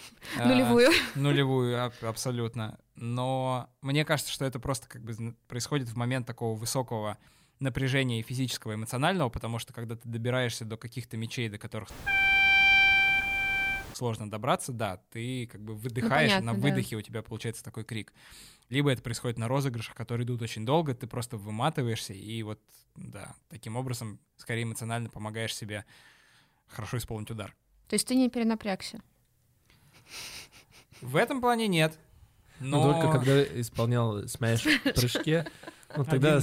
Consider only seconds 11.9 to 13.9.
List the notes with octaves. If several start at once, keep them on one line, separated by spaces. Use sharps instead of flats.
G5
G5